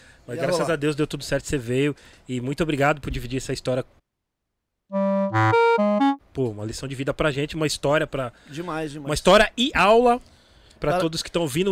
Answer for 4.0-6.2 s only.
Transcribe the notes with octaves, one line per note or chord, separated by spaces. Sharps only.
G3
A2
A#4
G#3
C#4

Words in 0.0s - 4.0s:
Mas graças a Deus deu tudo certo, você veio. E muito obrigado por dividir essa história.